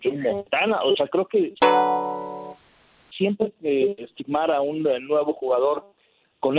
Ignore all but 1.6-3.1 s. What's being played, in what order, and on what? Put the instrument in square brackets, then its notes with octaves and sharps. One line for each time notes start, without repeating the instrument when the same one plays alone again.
[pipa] D3 F#3 F#4 B4